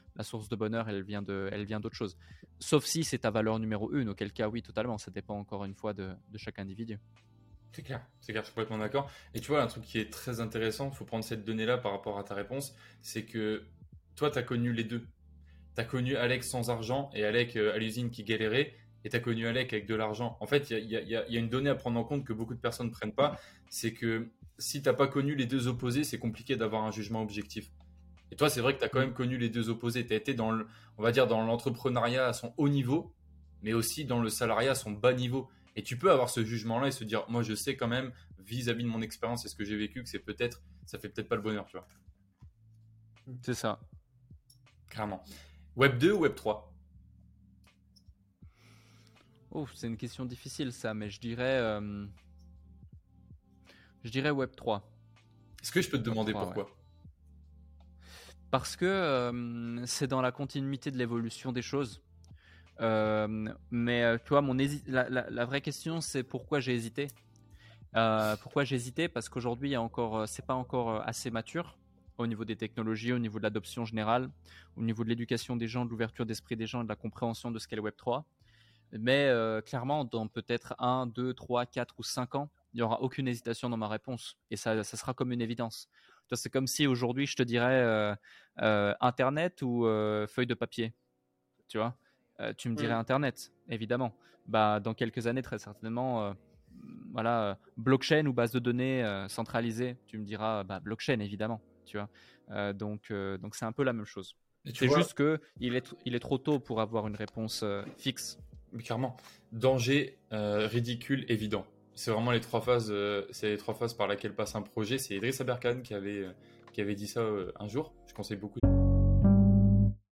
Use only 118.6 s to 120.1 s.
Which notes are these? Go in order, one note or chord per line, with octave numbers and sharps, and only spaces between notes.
F#1 C#4
G#1 G3